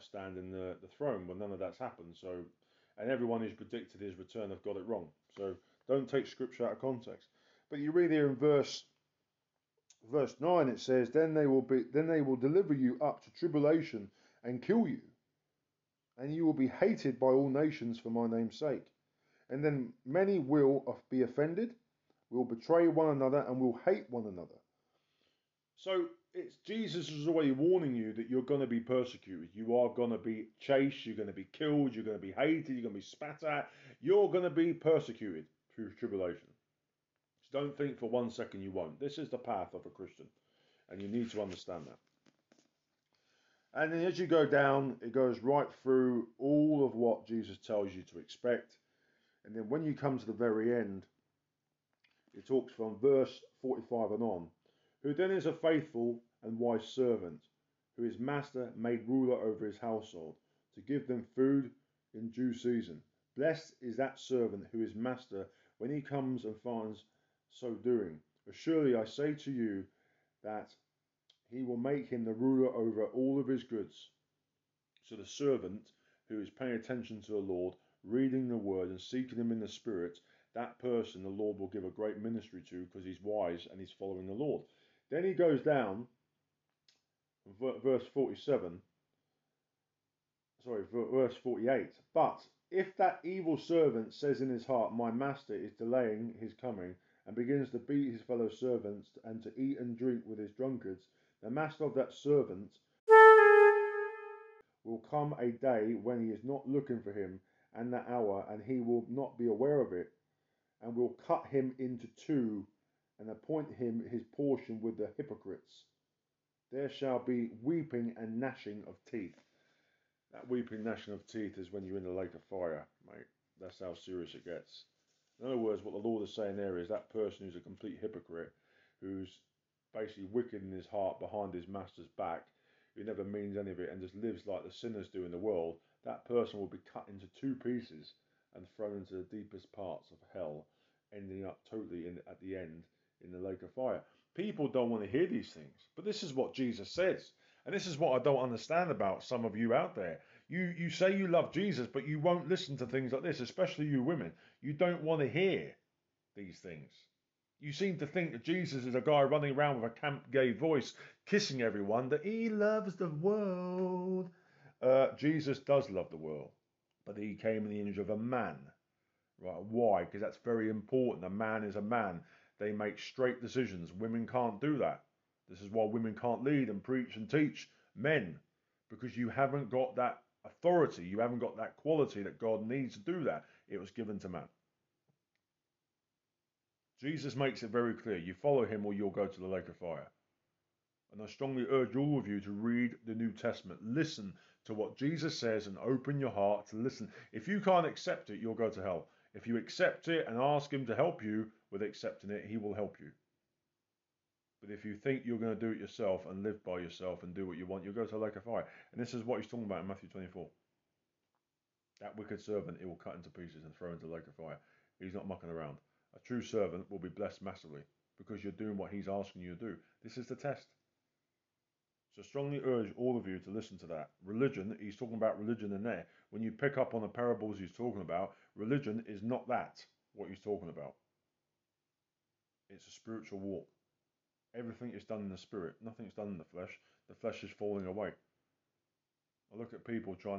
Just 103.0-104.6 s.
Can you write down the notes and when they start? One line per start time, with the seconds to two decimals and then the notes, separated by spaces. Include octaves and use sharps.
103.09 A4
103.38 G#4